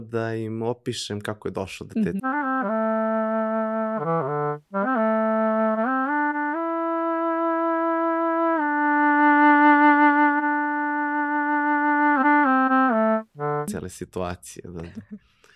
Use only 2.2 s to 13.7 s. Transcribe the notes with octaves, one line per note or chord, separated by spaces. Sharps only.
C4
D4
C4
G3
A3
D3
E3
C3
D3
G3
C4
A3
A3
C4
D4
D4
E4
D4
D4
C4
D4
C4
C4
A3
D3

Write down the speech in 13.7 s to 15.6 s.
cele situacije. Da, da.